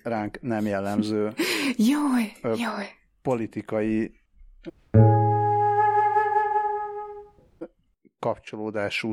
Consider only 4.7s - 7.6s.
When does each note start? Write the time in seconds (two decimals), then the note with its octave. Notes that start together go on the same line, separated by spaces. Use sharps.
4.94 A2 G#4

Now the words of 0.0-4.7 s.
ránk nem jellemző jaj, ö, jaj. politikai